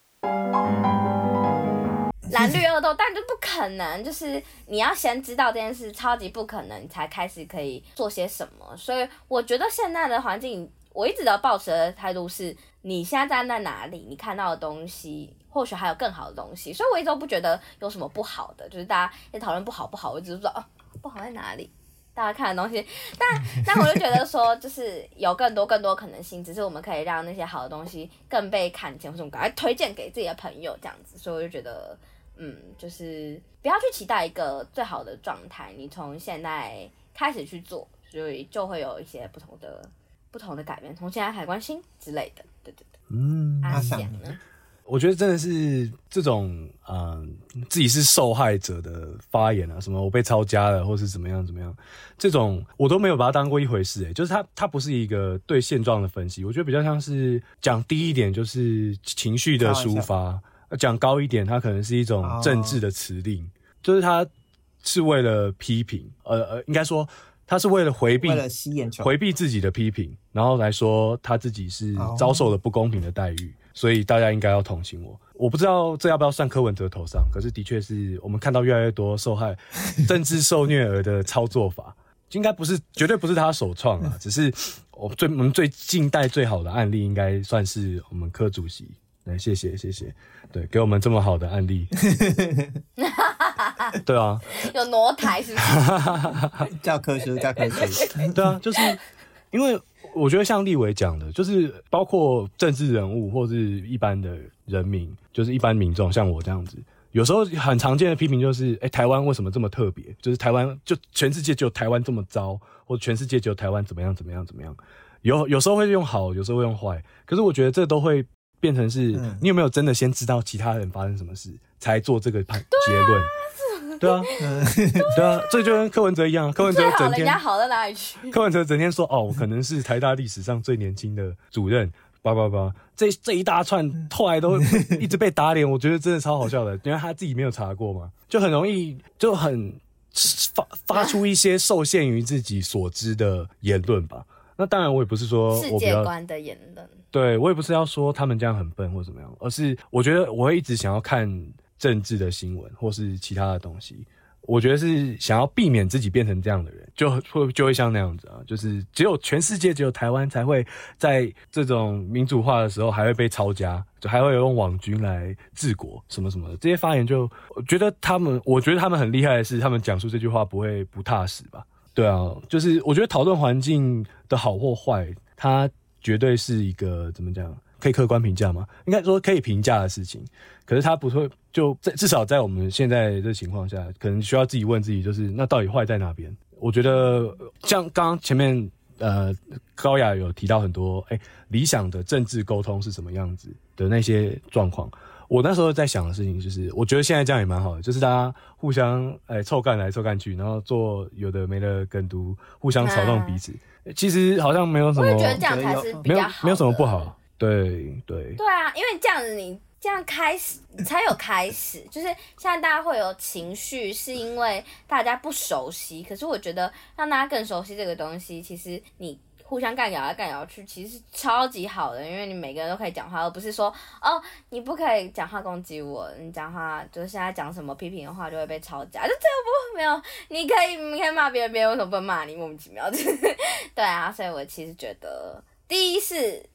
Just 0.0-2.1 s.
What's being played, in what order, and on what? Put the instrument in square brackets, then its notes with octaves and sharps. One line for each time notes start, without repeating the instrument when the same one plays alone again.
[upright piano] G3 F5 G#5
B3
G#5 C6
G#2
G#2 G5 B5
G3
B3
B5
D#3 F5 G#5
G#3
D#2